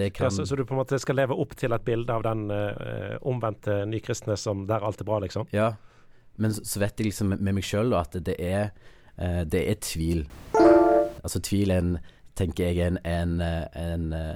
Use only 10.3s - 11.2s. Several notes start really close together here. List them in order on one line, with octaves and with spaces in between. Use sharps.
A4 F5 E4 F4 D5